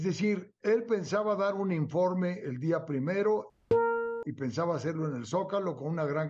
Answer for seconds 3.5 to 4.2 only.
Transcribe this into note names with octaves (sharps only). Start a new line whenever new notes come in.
A#4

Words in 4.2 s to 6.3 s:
y pensaba hacerlo en el Zócalo con una gran